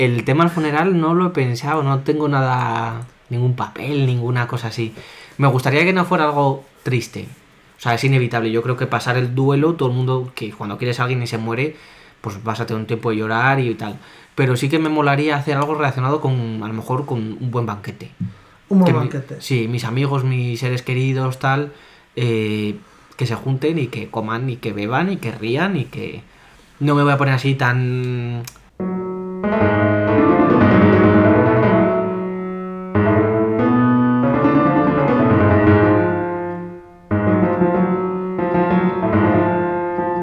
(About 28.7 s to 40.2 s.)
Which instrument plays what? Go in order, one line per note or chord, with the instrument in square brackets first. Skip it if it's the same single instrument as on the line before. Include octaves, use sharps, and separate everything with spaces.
[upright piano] F#3
G#3
A3
G#2 G#3
A2 A3
D3 D4
F3 F4
D3 D4
B2 B3
G#2 G#3
F#3
G#2 G#3
F#3
G#2 G#3
G#2 G#3
A2 A3
B2 B3
A2 A3
A2 A3
G#3
F#3
G#2 G#3
A2 A3
A2 A3
B2 B3
C#3 C#4
D3 D4
D3 D4
D3 D4
F3 F4
D3 D4
D3 D4
C#3 C#4
B2 B3
A2 A3
G#2 G#3
G#2 G#3
G#2 G#3
G#2 G#3
F3
G#2 G#3
F#3
F3
F3
F#3
F3
F3
F#3
A2 A3
G#2 G#3
F3
F3
F3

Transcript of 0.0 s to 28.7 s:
el tema del funeral no lo he pensado, no tengo nada, ningún papel, ninguna cosa así. Me gustaría que no fuera algo triste. O sea, es inevitable. Yo creo que pasar el duelo, todo el mundo, que cuando quieres a alguien y se muere, pues vas a tener un tiempo de llorar y tal. Pero sí que me molaría hacer algo relacionado con, a lo mejor, con un buen banquete. Un buen Que mi- banquete. sí, mis amigos, mis seres queridos, tal, eh, que se junten y que coman y que beban y que rían y que no me voy a poner así tan